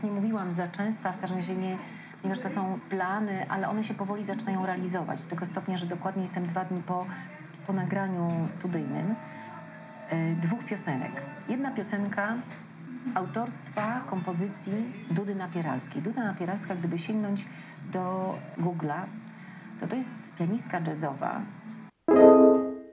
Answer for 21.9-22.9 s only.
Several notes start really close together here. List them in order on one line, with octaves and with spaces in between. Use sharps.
E4 G#4 C4 D#5 A4